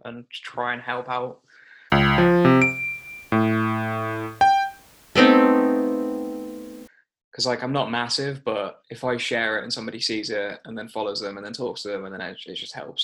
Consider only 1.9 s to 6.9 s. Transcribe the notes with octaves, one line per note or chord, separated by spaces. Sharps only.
C#2
F3
C3
D7
A2
G5
A3 B3 C4 D#4